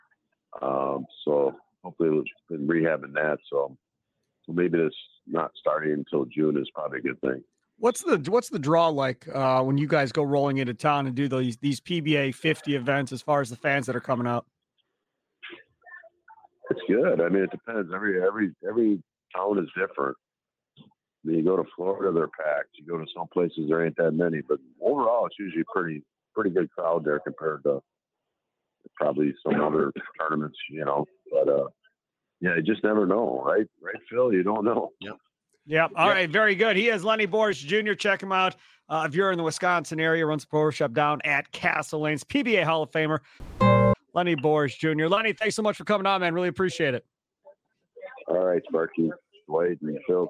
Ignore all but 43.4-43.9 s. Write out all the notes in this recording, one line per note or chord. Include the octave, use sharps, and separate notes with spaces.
A#2 G3 C5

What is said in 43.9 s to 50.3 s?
Lenny Boresch Jr. Lenny, thanks so much for coming on, man. Really appreciate it. All right, Sparky, Dwight, and Phil.